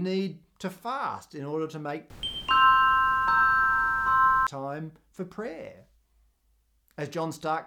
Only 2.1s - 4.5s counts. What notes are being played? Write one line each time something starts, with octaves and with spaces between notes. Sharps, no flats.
G7
C6 E6 G6 F7
A#5 E6 G6
C6 E6 G6